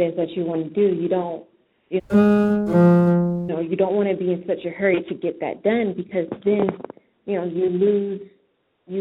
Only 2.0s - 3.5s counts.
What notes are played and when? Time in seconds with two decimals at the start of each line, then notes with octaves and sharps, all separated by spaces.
2.11 G#3
2.68 F3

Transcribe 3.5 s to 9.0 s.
know you don't want to be in such a hurry to get that done because then you know you lose you